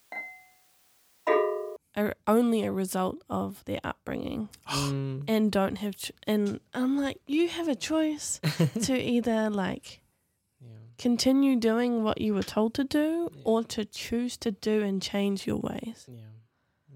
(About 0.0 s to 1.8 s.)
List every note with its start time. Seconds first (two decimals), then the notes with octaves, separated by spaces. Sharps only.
0.12 F#5
1.27 F#4 G#4 A4 D#5 F5 B5